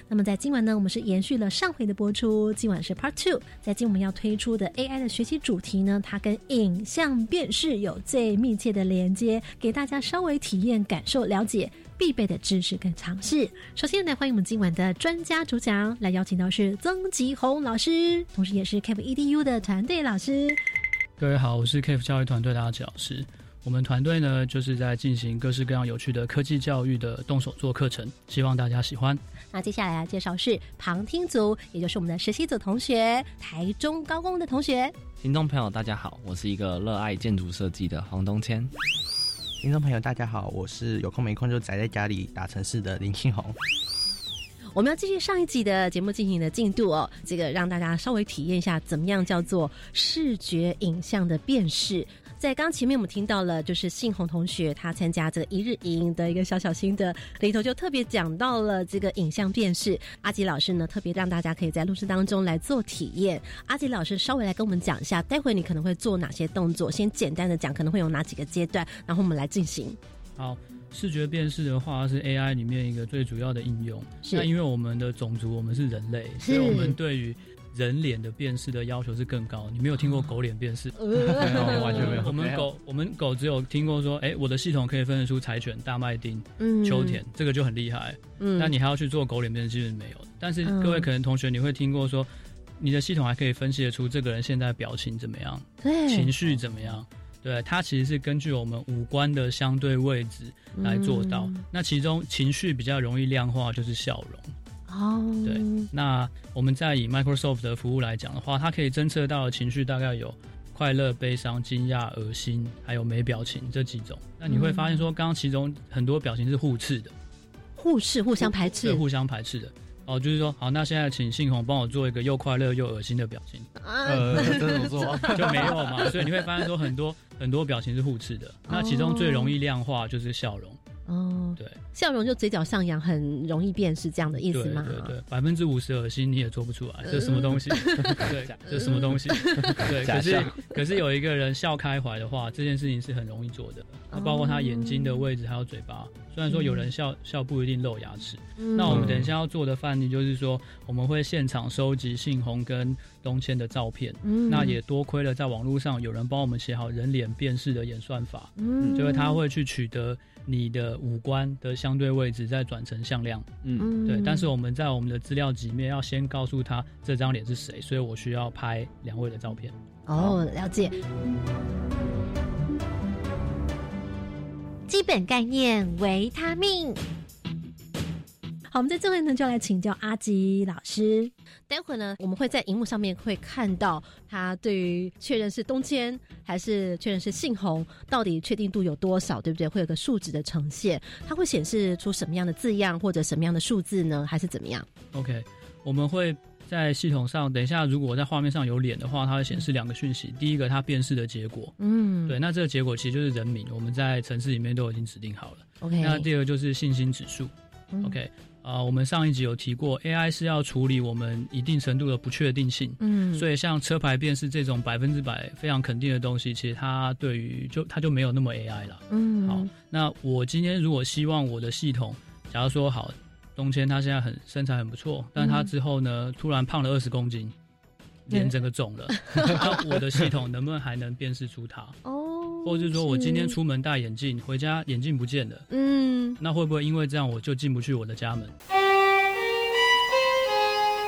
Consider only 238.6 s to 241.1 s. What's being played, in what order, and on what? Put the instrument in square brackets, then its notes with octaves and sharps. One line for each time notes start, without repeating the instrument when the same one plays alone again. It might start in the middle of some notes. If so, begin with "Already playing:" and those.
[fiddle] G4
A#4
B5
C5
G#4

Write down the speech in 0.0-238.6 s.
那么在今晚呢，我们是延续了上回的播出，今晚是 Part Two。在今我们要推出的 AI 的学习主题呢，它跟影像辨识有最密切的连接，给大家稍微体验、感受、了解。必备的知识跟尝试。首先来欢迎我们今晚的专家主讲，来邀请到是曾吉宏老师，同时也是 Cap EDU 的团队老师。各位好，我是 Cap 教育团队的阿吉老师。我们团队呢，就是在进行各式各样有趣的科技教育的动手做课程，希望大家喜欢。那接下来要介绍是旁听组，也就是我们的实习组同学，台中高工的同学。听众朋友大家好，我是一个热爱建筑设计的黄东谦。听众朋友，大家好，我是有空没空就宅在家里打城市的林庆红。我们要继续上一集的节目进行的进度哦，这个让大家稍微体验一下怎么样叫做视觉影像的辨识。在刚前面我们听到了，就是信宏同学他参加这个一日营的一个小小心的里头，就特别讲到了这个影像辨识。阿吉老师呢，特别让大家可以在录制当中来做体验。阿吉老师稍微来跟我们讲一下，待会你可能会做哪些动作？先简单的讲，可能会有哪几个阶段，然后我们来进行。好，视觉辨识的话是 AI 里面一个最主要的应用。那因为我们的种族我们是人类，所以我们对于人脸的辨识的要求是更高，你没有听过狗脸辨识？完全没有。我们狗，我们狗只有听过说，哎，我的系统可以分得出柴犬、大麦丁、秋田，这个就很厉害。嗯，那你还要去做狗脸辨识，其实没有。但是各位可能同学你会听过说，你的系统还可以分析得出这个人现在表情怎么样，情绪怎么样？对，它其实是根据我们五官的相对位置来做到。那其中情绪比较容易量化就是笑容。哦，对，那我们在以 Microsoft 的服务来讲的话，它可以侦测到的情绪大概有 快乐、悲伤、惊讶、恶心，还有没表情这几种。那你会发现说，刚刚其中很多表情是互斥的，互斥、互相排斥，互相排斥的。哦，就是说，好，那现在请信宏帮我做一个又快乐又恶心的表情。呃，这种做就没有嘛？所以你会发现说，很多很多表情是互斥的。那其中最容易量化就是笑容。哦，对，笑容就嘴角上扬，很容易辨识，这样的意思吗？对对，百分之五十恶心你也做不出来，这什么东西？对，这什么东西？对，可是可是有一个人笑开怀的话，这件事情是很容易做的，包括他眼睛的位置还有嘴巴。虽然说有人笑笑不一定露牙齿，那我们等一下要做的范例就是说，我们会现场收集信红跟东谦的照片，那也多亏了在网络上有人帮我们写好人脸辨识的演算法，嗯就是他会去取得你的五官的相对位置，再转成向量，嗯，对。但是我们在我们的资料集面要先告诉他这张脸是谁，所以我需要拍两位的照片。哦，了解。基本概念，维他命。好，我们在这位呢，就来请教阿吉老师。待会呢，我们会在荧幕上面会看到他对于确认是东迁还是确认是信宏，到底确定度有多少，对不对？会有个数值的呈现，它会显示出什么样的字样或者什么样的数字呢？还是怎么样？OK，我们会。在系统上，等一下，如果在画面上有脸的话，它会显示两个讯息。第一个，它辨识的结果，嗯，对，那这个结果其实就是人名，我们在城市里面都已经指定好了。OK，那第二个就是信心指数。OK，啊，我们上一集有提过，AI 是要处理我们一定程度的不确定性，嗯，所以像车牌辨识这种百分之百非常肯定的东西，其实它对于就它就没有那么 AI 了。嗯，好，那我今天如果希望我的系统，假如说好。东谦他现在很身材很不错，但他之后呢，突然胖了二十公斤，脸整个肿了。那我的系统能不能还能辨识出他？哦，或者是说我今天出门戴眼镜，回家眼镜不见了。嗯，那会不会因为这样我就进不去我的家门？